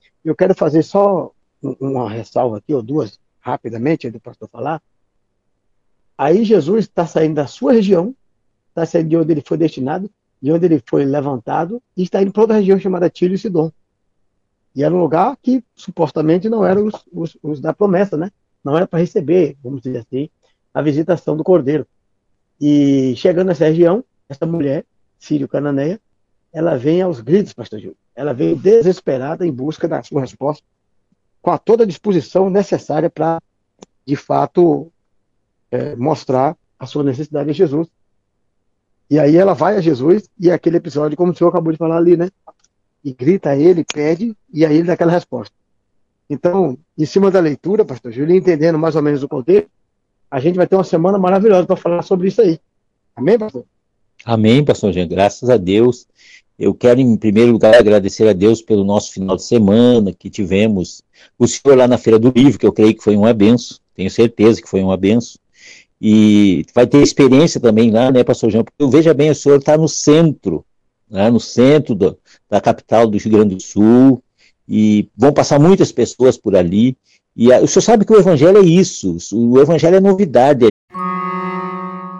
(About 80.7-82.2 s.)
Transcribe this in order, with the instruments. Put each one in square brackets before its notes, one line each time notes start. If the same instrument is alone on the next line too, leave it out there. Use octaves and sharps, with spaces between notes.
[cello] F3 F#3 [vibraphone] C#6 D#6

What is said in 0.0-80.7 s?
Eu quero fazer só uma ressalva aqui, ou duas, rapidamente, antes do pastor falar. Aí Jesus está saindo da sua região, está saindo de onde ele foi destinado, de onde ele foi levantado, e está indo para outra região chamada Tiro e Sidom. E era um lugar que supostamente não eram os, os, os da promessa, né? Não era para receber, vamos dizer assim, a visitação do Cordeiro. E chegando nessa região, essa mulher, sírio-cananeia, ela vem aos gritos, pastor Júlio. Ela vem desesperada em busca da sua resposta, com a toda a disposição necessária para, de fato, é, mostrar a sua necessidade em Jesus e aí ela vai a Jesus, e é aquele episódio, como o senhor acabou de falar ali, né? E grita a ele, pede, e aí ele dá aquela resposta. Então, em cima da leitura, pastor Júlio, entendendo mais ou menos o contexto, a gente vai ter uma semana maravilhosa para falar sobre isso aí. Amém, pastor? Amém, pastor Jean. Graças a Deus. Eu quero, em primeiro lugar, agradecer a Deus pelo nosso final de semana que tivemos. O senhor lá na Feira do Livro, que eu creio que foi uma benção. Tenho certeza que foi uma benção e vai ter experiência também lá, né, pastor João? Porque veja bem, o senhor está no centro, né, no centro do, da capital do Rio Grande do Sul, e vão passar muitas pessoas por ali. E a, o senhor sabe que o evangelho é isso, o evangelho é novidade, a